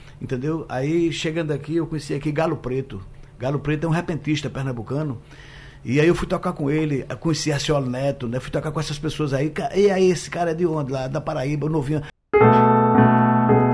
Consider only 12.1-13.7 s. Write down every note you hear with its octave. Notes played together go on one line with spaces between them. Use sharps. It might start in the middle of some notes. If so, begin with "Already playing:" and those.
G#4
B2 A3 A4
B2 A3
B2 A3 G#4